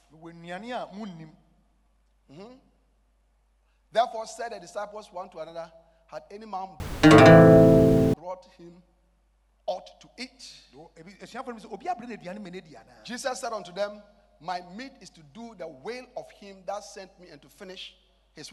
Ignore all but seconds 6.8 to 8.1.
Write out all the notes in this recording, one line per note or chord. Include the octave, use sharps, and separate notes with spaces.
D#3
A2
C3
E3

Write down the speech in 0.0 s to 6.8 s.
wɔ nnuane a monnim Therefore said the disciples one to another, Had any man